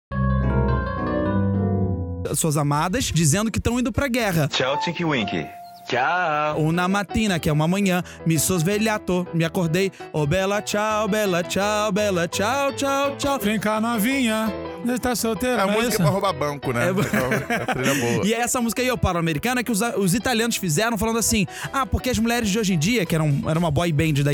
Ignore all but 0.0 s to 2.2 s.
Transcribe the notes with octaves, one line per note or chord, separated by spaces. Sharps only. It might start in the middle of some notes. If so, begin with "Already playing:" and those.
C2 C#5
C5
B2 G#3 C#4 E4
A#4
F#2 C5
C#5
D3 F#3 B3 D#4
D5
G2 B4
D3 F#3 A#3
F2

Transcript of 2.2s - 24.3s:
suas amadas, dizendo que estão indo pra guerra. Ciao, Tinky Winky. Ciao. Una mattina, que é uma manhã, me sou svegliato, me acordei. Oh, bela tchau, bela tchau, bela tchau, tchau, tchau. Vem cá, novinha. Você tá solteira, É a é música pra roubar banco, né? É. É a trilha boa. E é essa música aí, Eu Paro Americana, que os, os italianos fizeram falando assim: ah, porque as mulheres de hoje em dia, que eram, era uma boy band da